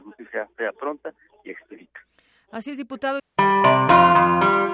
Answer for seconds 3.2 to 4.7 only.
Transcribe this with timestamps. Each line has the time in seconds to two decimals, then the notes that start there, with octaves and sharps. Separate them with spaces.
3.39 G3
3.64 C3 D5
3.89 F2 F4
4.15 F2
4.41 G3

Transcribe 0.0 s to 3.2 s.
justicia sea pronta y expedita. Así es, diputado.